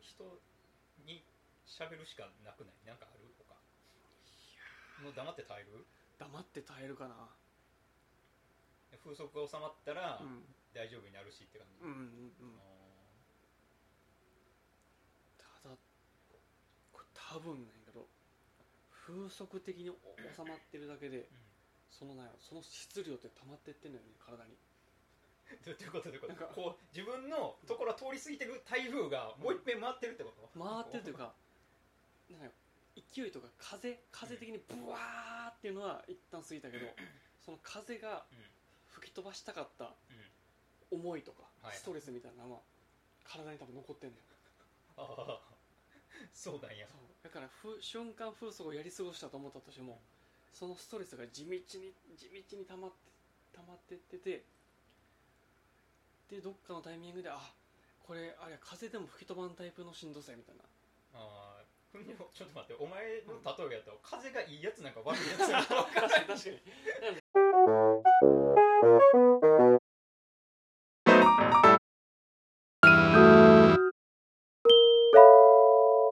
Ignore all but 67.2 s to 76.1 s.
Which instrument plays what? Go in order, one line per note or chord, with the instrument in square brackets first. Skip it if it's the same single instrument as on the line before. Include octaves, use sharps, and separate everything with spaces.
[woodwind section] G4
F#4
A2
F#5
C#2
G#4
A#2
C#5
B3
D#3
B2
[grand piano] F#3 A3 B3 D#4 C5
A#5 D6
E1 A1
A#5 D6
A2 G3 A4 E5 E6
[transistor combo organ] E2 G2 E4 [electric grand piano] F6 D#7
[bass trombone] A3 [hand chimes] F#4 D#6 G6
[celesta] A#4 G7
A4 C#5 E5 F5 B5